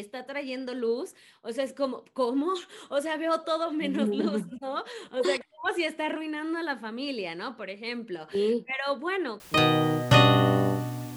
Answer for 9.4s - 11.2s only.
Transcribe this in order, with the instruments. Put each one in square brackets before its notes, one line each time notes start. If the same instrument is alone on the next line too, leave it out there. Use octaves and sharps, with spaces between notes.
[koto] B2 D#5 [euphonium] D#3
[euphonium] G2 [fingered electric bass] B2 C#4 [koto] D4 F#4 D#5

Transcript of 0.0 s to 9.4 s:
está trayendo luz, o sea, es como, ¿cómo? O sea, veo todo menos luz, ¿no? O sea, como si está arruinando a la familia, ¿no? Por ejemplo. Pero bueno,